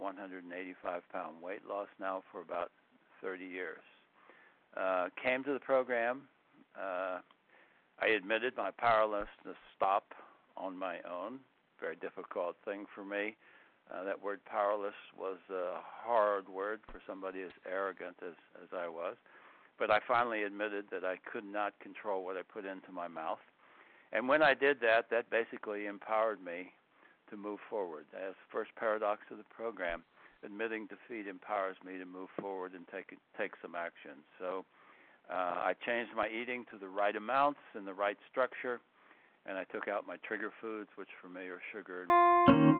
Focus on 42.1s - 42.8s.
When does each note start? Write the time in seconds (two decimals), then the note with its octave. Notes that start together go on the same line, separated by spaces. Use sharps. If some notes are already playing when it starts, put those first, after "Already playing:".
Already playing: F4
42.48 D#3 A#3 C#4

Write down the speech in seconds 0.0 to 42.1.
185 pound weight loss now for about 30 years. Uh, came to the program uh, I admitted my powerlessness to stop on my own. Very difficult thing for me. Uh, that word powerless was a hard word for somebody as arrogant as, as I was. But I finally admitted that I could not control what I put into my mouth. And when I did that, that basically empowered me to move forward. As the first paradox of the program, admitting defeat empowers me to move forward and take take some action. So uh, I changed my eating to the right amounts and the right structure, and I took out my trigger foods, which for me are sugar and